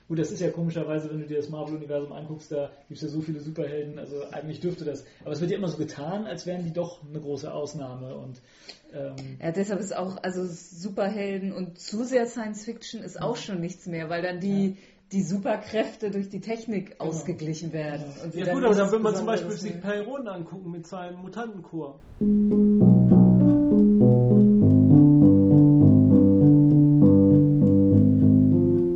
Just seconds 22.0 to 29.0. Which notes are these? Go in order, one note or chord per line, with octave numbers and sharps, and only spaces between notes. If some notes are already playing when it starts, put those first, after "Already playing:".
G#3
G#3
B1
B1
D4
G#3
B2
G#3
G#1
D3
G2
D3
G#1
G2
D3
D3
G2
D3
G2
G#1
G#1
F3